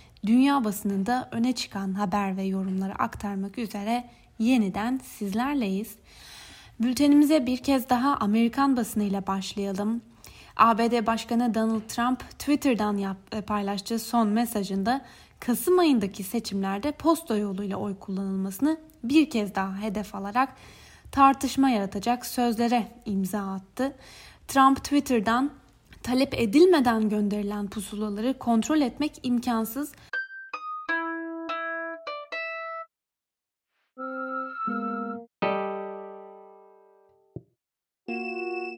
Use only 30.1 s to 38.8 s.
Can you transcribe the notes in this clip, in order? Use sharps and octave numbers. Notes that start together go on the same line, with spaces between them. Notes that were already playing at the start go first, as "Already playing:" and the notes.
G6
D#6
E4
E4
D5
E5
C4 E6 F6
G#3 A#3 B3
G3 G4 A4 D#5
A#3 F4 F#4 E7